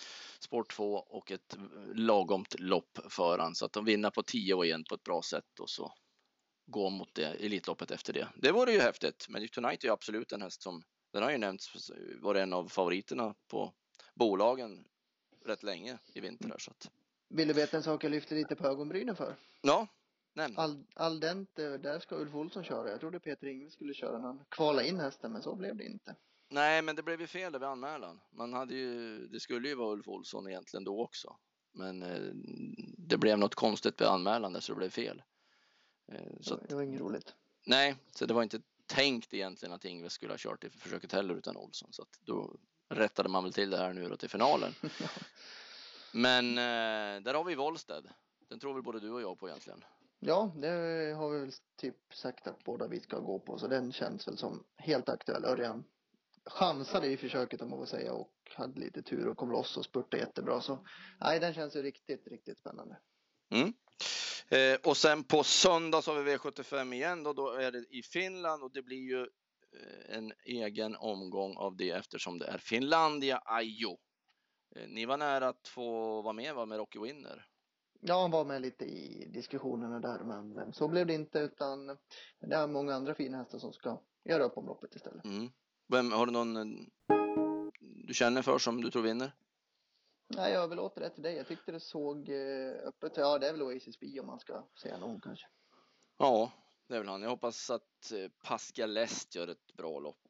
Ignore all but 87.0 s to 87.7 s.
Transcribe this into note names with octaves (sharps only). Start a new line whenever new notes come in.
D#4 G#4 G#5
D#4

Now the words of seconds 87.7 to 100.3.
du känner för som du tror vinner? Nej, jag överlåter det till dig. Jag tyckte det såg eh, öppet. Ja, det är väl Oasis B om man ska säga någon kanske. Ja, det är väl han. Jag hoppas att eh, Pascal Lest gör ett bra lopp.